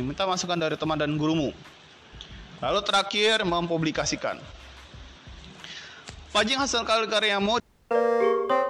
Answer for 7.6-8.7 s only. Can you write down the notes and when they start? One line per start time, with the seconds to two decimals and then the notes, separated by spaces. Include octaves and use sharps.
7.91 A#3 B4 D5
8.20 G4 G#4 C#6
8.49 C4 C#5 C6 D#6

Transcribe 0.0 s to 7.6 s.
Minta masukan dari teman dan gurumu. Lalu terakhir mempublikasikan. Pajing hasil karyamu